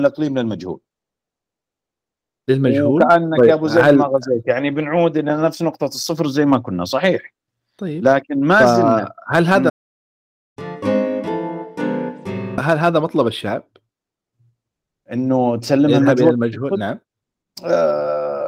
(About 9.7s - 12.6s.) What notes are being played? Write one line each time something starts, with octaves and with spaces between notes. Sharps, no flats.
D3 F3
G#3 C4 D4 D#4 C#5
E3 F3 E4 A4
D3 F3 G#3 B3 D4 A#4
A2 C3 F#3 G3